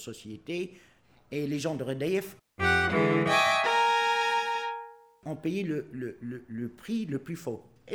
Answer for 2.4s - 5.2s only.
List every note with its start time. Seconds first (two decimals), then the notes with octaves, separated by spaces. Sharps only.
2.58 F2 G4 F#5
2.91 D3 E3 G#3 E4
3.28 D#5 E5 G5 G#5 C#6 D6
3.63 A#4 G#5 A#5